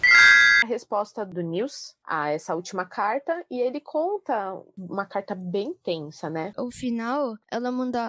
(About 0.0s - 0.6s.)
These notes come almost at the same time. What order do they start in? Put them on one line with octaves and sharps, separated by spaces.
B6 C7 F6 G#6 G6